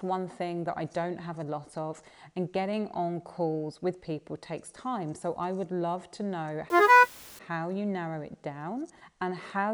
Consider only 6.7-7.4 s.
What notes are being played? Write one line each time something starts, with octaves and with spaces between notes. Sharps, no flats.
F4
G#4
B4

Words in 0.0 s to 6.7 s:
one thing that I don't have a lot of, and getting on calls with people takes time. So I would love to know